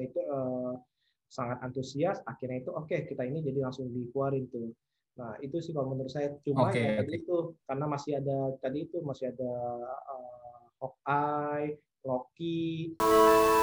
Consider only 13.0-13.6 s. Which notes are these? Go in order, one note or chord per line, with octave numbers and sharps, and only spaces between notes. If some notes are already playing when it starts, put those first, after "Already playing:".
Already playing: A3 E4
B5
A5
A5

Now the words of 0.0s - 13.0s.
itu eh, sangat antusias, akhirnya itu oke kita ini jadi langsung dikeluarin tuh. Nah, itu sih kalau menurut saya cuma Oke, ya itu karena masih ada tadi itu masih ada eh, Hawkeye, Loki,